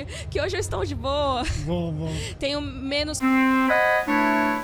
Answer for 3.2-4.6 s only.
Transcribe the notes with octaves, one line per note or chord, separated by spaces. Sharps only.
C4
C5 D#5 F#5 G#5 B5
A3 D4 E4 B4 C#5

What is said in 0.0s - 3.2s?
Que, que hoje eu estou de boa. Bom, bom. Tenho menos